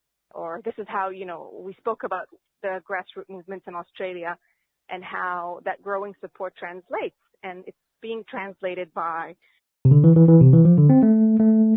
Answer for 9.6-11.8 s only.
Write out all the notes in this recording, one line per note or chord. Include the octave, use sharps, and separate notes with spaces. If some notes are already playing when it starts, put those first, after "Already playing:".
C3
D3
E3
E3
E3
C3
E3
F3
D3
C4
A3
A3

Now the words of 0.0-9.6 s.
or this is how you know we spoke about the grassroots movements in Australia and how that growing support translates, and it's being translated by